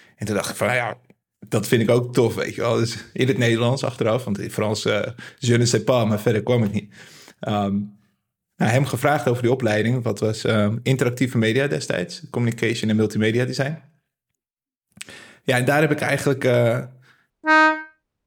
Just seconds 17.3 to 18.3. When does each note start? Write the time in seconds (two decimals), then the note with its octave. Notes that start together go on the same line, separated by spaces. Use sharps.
17.46 D#4